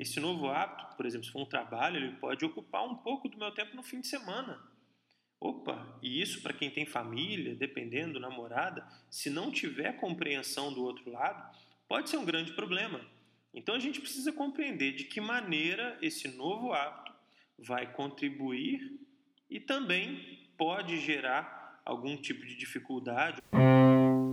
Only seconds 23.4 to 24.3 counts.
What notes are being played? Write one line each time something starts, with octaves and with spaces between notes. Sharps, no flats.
C3